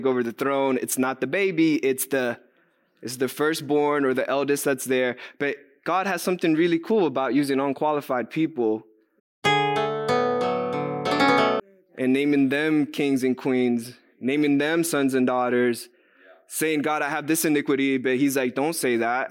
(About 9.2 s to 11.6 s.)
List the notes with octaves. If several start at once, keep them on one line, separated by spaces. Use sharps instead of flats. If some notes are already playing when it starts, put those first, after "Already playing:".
D3 G#4
A3
A2 B3
F#3 A3
D3
F#3 A3
D4
C#4
B3
B2 A3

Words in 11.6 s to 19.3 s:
and naming them kings and queens, naming them sons and daughters, saying, God, I have this iniquity, but he's like, don't say that.